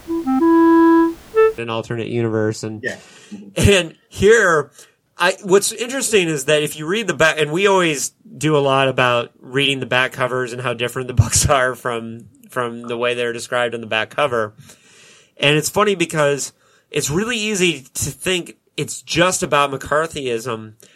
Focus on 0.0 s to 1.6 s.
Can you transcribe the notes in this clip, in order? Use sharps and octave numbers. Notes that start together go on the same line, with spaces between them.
E4
C4
E4
A4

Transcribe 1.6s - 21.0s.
an alternate universe and Yeah. and here I what's interesting is that if you read the back, and we always do a lot about reading the back covers and how different the books are from from the way they're described on the back cover. And it's funny because it's really easy to think it's just about McCarthyism,